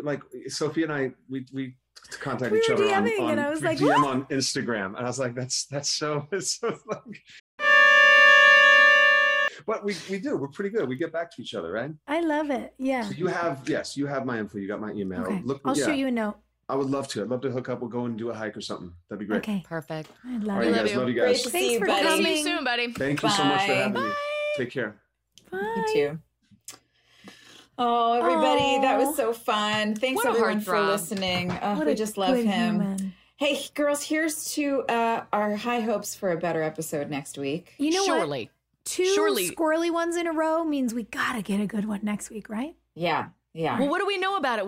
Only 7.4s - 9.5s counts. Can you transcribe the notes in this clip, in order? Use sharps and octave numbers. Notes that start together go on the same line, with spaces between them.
C#5 D5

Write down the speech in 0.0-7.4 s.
Like Sophie and I, we we contacted We each were other on, DMing, on and I was like, DM "What?" on Instagram, and I was like, that's that's so. It's so like,